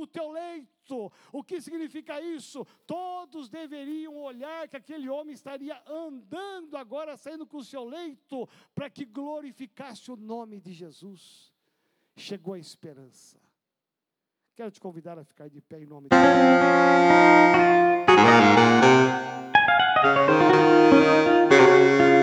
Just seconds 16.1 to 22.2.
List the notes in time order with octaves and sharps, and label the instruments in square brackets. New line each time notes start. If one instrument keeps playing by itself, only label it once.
[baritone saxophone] F3 [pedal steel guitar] C4
[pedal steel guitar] C#4
C4
C#4
D#4
F#4
F4
[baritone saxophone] F#3 [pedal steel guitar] G#4
[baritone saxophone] G#2
[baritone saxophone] A#2 [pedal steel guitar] D#5
[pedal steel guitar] F5
[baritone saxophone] G#2
[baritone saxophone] A#2 [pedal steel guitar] F#5
[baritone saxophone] C3
[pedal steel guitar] G#5
F5
F#5
D#5
[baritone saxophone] C#3 [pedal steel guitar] F5
[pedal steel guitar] C#5
[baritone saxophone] D#3 [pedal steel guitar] C5
[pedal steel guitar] F4
[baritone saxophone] D#3 [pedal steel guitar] F#4
[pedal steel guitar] F4
C#4
D#4
F4
[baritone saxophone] C#3 [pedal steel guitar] F#4
[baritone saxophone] C3
C#3
[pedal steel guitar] F4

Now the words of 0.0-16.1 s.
o teu leito. O que significa isso? Todos deveriam olhar que aquele homem estaria andando agora, saindo com o seu leito, para que glorificasse o nome de Jesus. Chegou a esperança. Quero te convidar a ficar de pé em nome